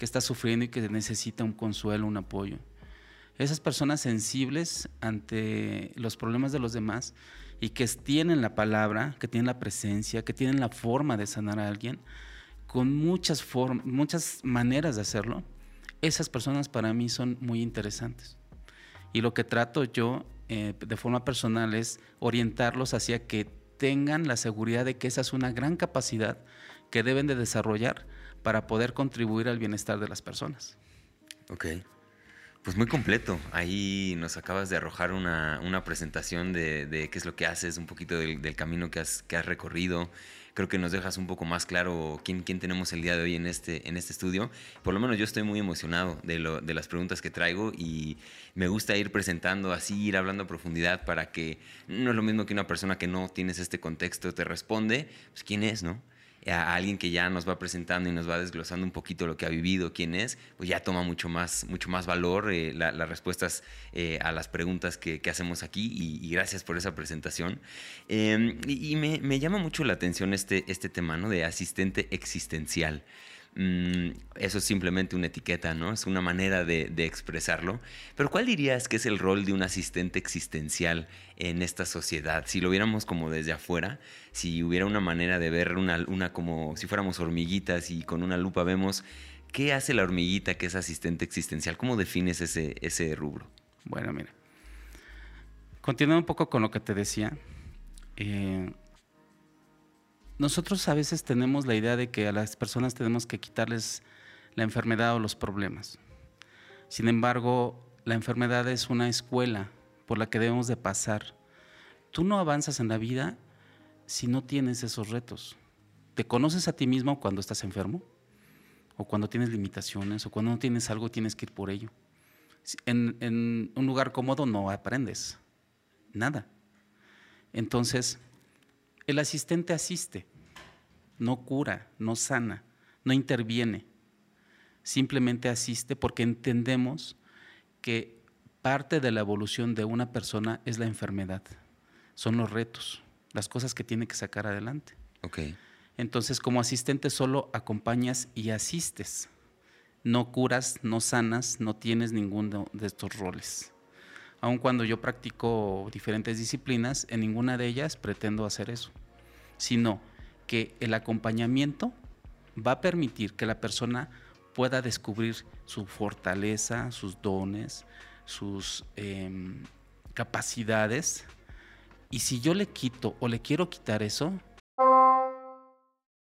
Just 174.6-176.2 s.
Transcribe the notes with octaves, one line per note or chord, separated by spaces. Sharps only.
C4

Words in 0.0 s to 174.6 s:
está sufriendo y que necesita un consuelo, un apoyo. Esas personas sensibles ante los problemas de los demás y que tienen la palabra, que tienen la presencia, que tienen la forma de sanar a alguien, con muchas, muchas maneras de hacerlo, esas personas para mí son muy interesantes. Y lo que trato yo eh, de forma personal es orientarlos hacia que tengan la seguridad de que esa es una gran capacidad que deben de desarrollar para poder contribuir al bienestar de las personas. Ok. Pues muy completo. Ahí nos acabas de arrojar una, presentación de, qué es lo que haces, un poquito del, camino que has, que has, recorrido. Creo que nos dejas un poco más claro quién, quién tenemos el día de hoy en este, en este estudio. Por lo menos yo estoy muy emocionado de, lo, de las preguntas que traigo y me gusta ir presentando así, ir hablando a profundidad para que no es lo mismo que una persona que no tienes este contexto te responde, pues quién es, ¿no? A alguien que ya nos va presentando y nos va desglosando un poquito lo que ha vivido, quién es, pues ya toma mucho más, mucho más valor eh, las respuestas eh, a las preguntas que, hacemos aquí y, gracias por esa presentación. Em, y, me, llama mucho la atención este, este tema de asistente existencial. Mm, eso es simplemente una etiqueta, ¿no? Es una manera de, expresarlo. Pero ¿cuál dirías que es el rol de un asistente existencial en esta sociedad? Si lo viéramos como desde afuera, si hubiera una manera de ver una, como si fuéramos hormiguitas y con una lupa vemos qué hace la hormiguita que es asistente existencial. ¿Cómo defines ese, ese rubro? Bueno, mira. Continuando un poco con lo que te decía, eh, nosotros a veces tenemos la idea de que a las personas tenemos que quitarles la enfermedad o los problemas. Sin embargo, la enfermedad es una escuela por la que debemos de pasar. Tú no avanzas en la vida si no tienes esos retos. ¿Te conoces a ti mismo cuando estás enfermo? ¿O cuando tienes limitaciones? ¿O cuando no tienes algo tienes que ir por ello? En, en un lugar cómodo no aprendes nada. Entonces, el asistente asiste, no cura, no sana, no interviene. Simplemente asiste porque entendemos que parte de la evolución de una persona es la enfermedad, son los retos, las cosas que tiene que sacar adelante. Okay. Entonces, como asistente solo acompañas y asistes. No curas, no sanas, no tienes ninguno de estos roles aun cuando yo practico diferentes disciplinas, en ninguna de ellas pretendo hacer eso, sino que el acompañamiento va a permitir que la persona pueda descubrir su fortaleza, sus dones, sus em, capacidades. Y si yo le quito o le quiero quitar eso,